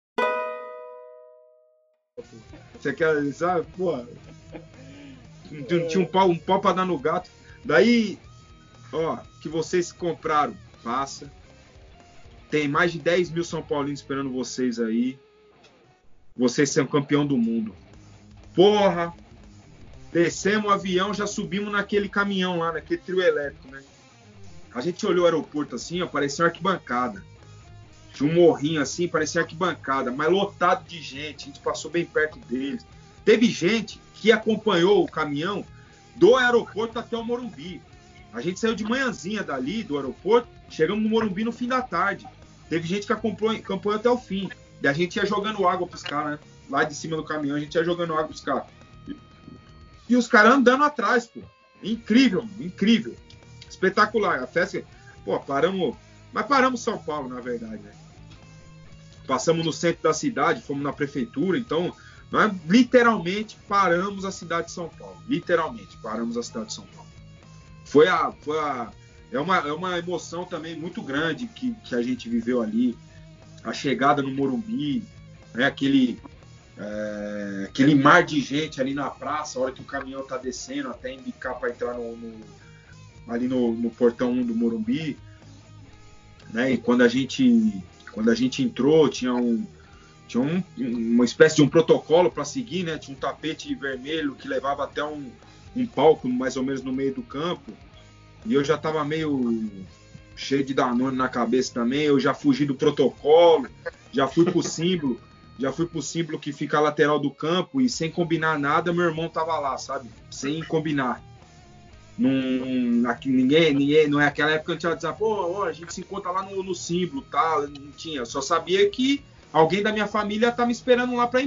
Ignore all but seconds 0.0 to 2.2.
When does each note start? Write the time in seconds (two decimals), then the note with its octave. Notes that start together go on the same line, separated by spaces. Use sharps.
0.18 B4 D#5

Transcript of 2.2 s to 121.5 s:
pô. Você quer, sabe, pô. Tinha, tinha um pau, um pau pra dar no gato. Daí, ó, que vocês compraram, passa. Tem mais de 10 mil São Paulinos esperando vocês aí. Vocês são campeão do mundo. Porra! Descemos o avião, já subimos naquele caminhão lá, naquele trio elétrico, né? A gente olhou o aeroporto assim, ó, parecia uma arquibancada. Tinha um morrinho assim, parecia arquibancada, mas lotado de gente. A gente passou bem perto deles. Teve gente que acompanhou o caminhão do aeroporto até o Morumbi. A gente saiu de manhãzinha dali, do aeroporto, chegamos no Morumbi no fim da tarde. Teve gente que acompanhou, acompanhou até o fim. E a gente ia jogando água pros caras, né? Lá de cima do caminhão, a gente ia jogando água pros caras. E os caras andando atrás, pô. Incrível, incrível. Espetacular. A festa, pô, paramos. Mas paramos São Paulo, na verdade, né? Passamos no centro da cidade, fomos na prefeitura, então nós literalmente paramos a cidade de São Paulo. Literalmente, paramos a cidade de São Paulo. Foi a. Foi a é, uma, é uma emoção também muito grande que, que a gente viveu ali. A chegada no Morumbi, né, aquele, é, aquele mar de gente ali na praça, a hora que o caminhão tá descendo até indicar para entrar no, no- ali no, no portão 1 do Morumbi. Né, e quando a gente quando a gente entrou, tinha um tinha um- uma espécie de um protocolo para seguir, né? Tinha um tapete vermelho que levava até um, um palco mais ou menos no meio do campo. E eu já estava meio cheio de Danone na cabeça também. Eu já fugi do protocolo. já fui pro símbolo, já fui pro símbolo que fica a lateral do campo e sem combinar nada, meu irmão tava lá, sabe? Sem combinar. Num, aqui, ninguém, ninguém, não é aquela época que a gente dizer, pô, a gente se encontra lá no, no símbolo, tá? Não tinha, só sabia que alguém da minha família tá me esperando lá para ir